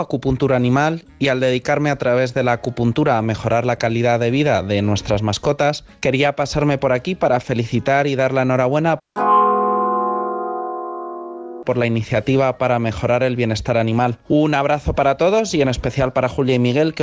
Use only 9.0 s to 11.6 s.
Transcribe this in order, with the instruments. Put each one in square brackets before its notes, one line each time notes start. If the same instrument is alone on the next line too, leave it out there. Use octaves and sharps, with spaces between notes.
[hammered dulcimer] G#3 B3 F4 F#4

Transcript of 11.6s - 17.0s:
por la iniciativa para mejorar el bienestar animal. Un abrazo para todos y en especial para Julia y Miguel, que